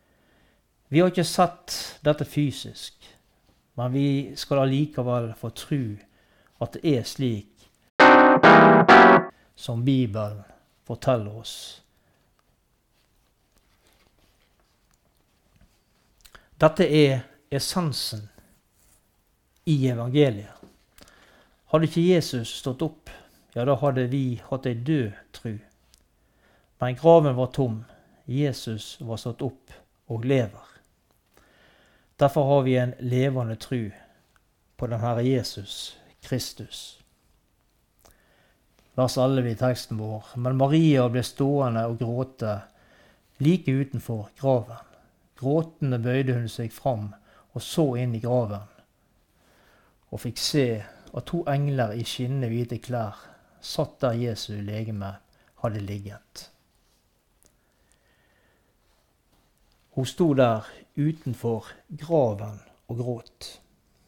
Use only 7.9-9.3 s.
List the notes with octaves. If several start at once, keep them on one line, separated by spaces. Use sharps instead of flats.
C4 D4 D#4 F#4
E3 G3 G#3 A#3 D#4
F#3 A#3 B3 C#4 E4 G4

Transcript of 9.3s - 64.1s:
som Bibelen forteller oss. Dette er essensen i evangeliet. Hadde ikke Jesus stått opp, ja, da hadde vi hatt ei død tru. Men graven var tom. Jesus var satt opp og lever. Derfor har vi en levende tru på den Herre Jesus Kristus. Vers 11 i teksten vår. Men Maria ble stående og gråte like utenfor graven. Gråtende bøyde hun seg fram og så inn i graven, og fikk se at to engler i skinnende hvite klær satt der Jesu legeme hadde ligget. Hun sto der utenfor graven og gråt.